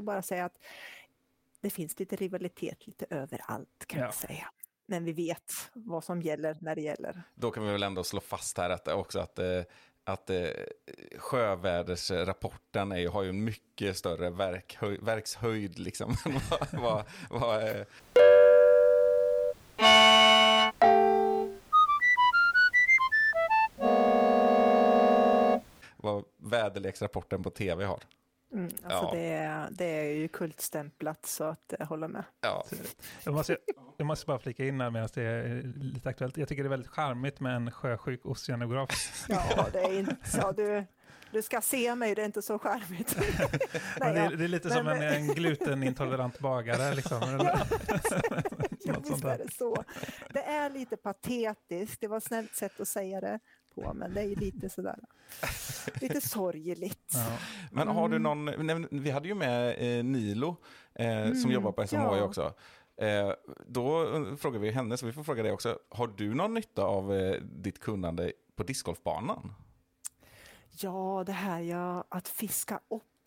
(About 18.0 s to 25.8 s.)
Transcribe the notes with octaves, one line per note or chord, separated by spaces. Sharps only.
B4 D5
A3 F#5
A3 G4 F5
D#6
D6
B6
B5
F6
F#6
B6
C7
C6
A6
E5
A5
G#3 A#3 B3 C#5